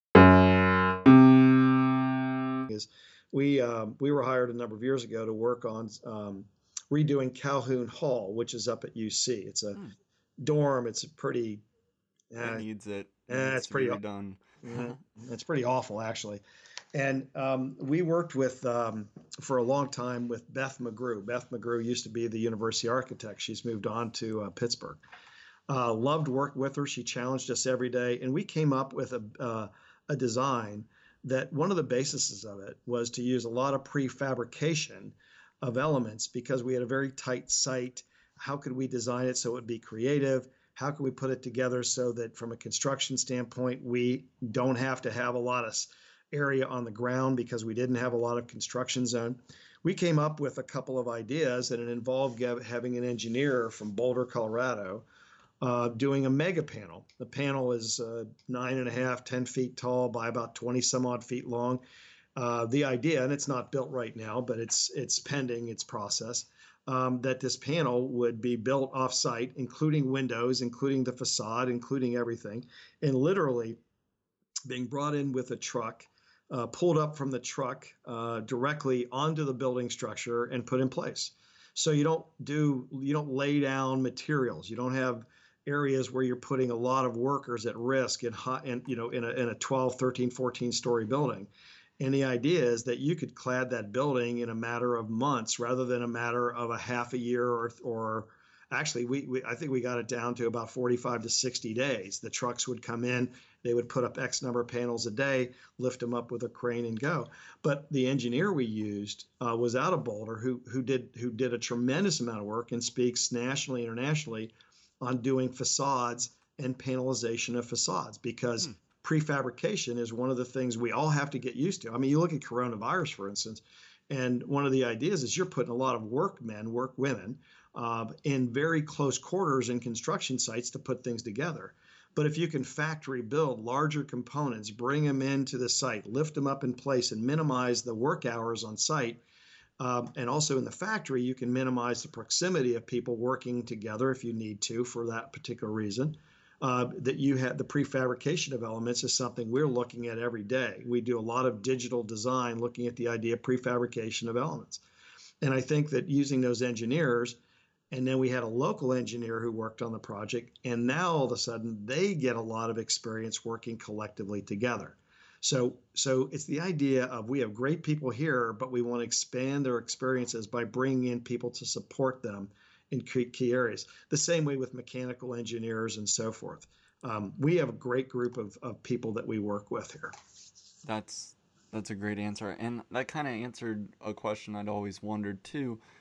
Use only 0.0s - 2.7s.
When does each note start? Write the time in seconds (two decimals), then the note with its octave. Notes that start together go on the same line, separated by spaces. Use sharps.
0.15 F#2
1.06 C3